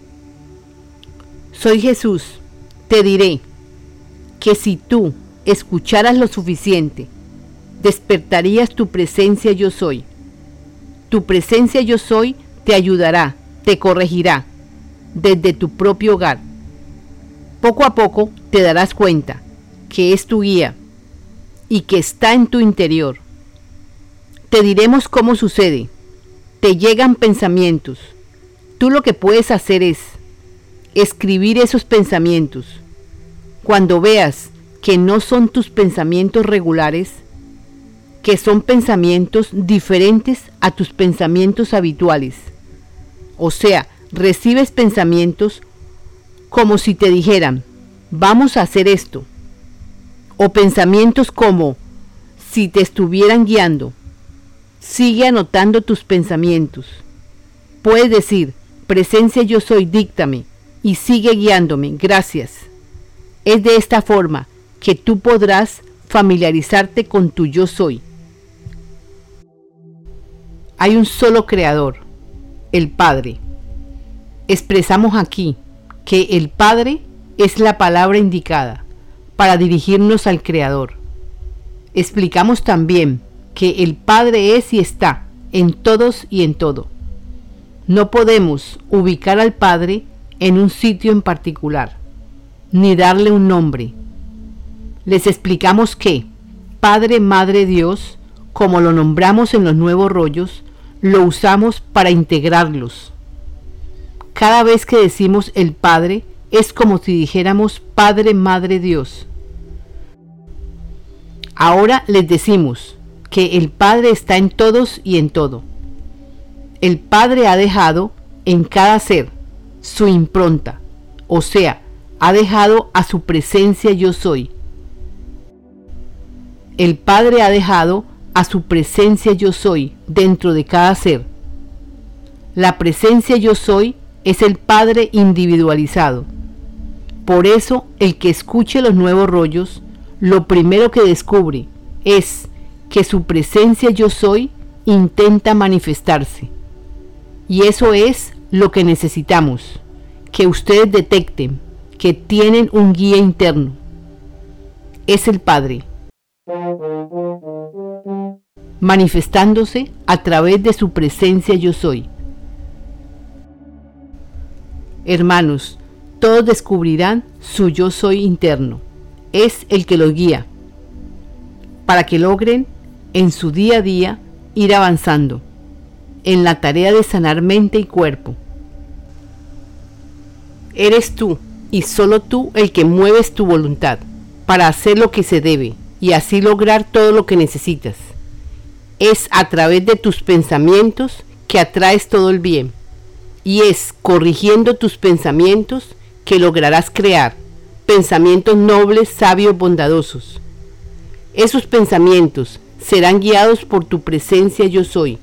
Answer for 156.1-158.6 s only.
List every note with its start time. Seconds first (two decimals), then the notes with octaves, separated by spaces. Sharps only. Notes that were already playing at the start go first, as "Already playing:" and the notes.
156.49 F3
156.79 D#3
157.11 F3
157.43 D#3
157.74 G3
158.06 G3